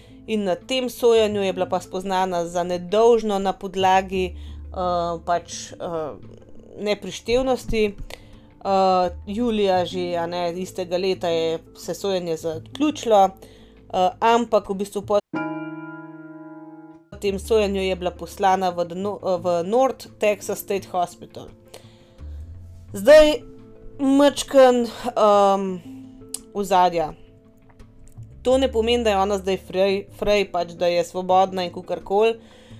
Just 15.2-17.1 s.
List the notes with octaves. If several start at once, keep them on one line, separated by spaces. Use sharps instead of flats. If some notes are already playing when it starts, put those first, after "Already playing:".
D#3 D#4 E4 G#5 F6 D7